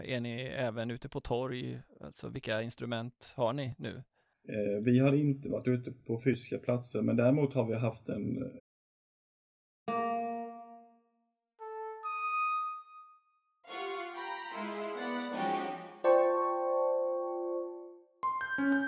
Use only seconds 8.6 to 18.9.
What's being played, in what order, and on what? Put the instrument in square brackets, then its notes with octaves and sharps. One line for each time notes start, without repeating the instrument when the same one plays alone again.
[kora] A#3
[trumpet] A4
D#6
[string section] F4 G4 F5 F#5 C#6
G5 A#5 B5
G#3 E4 F4
B3 D5 F#5 B5
F3 G#3 C#4 D#4 F#4 G4
[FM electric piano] F4 C5 D5 G5 A5 C#6
[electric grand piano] C6
G6
C#4
G6